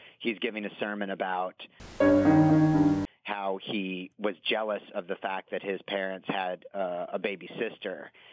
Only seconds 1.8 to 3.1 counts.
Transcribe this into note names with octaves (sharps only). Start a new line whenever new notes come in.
G2 C#5
D#3
D#3
G2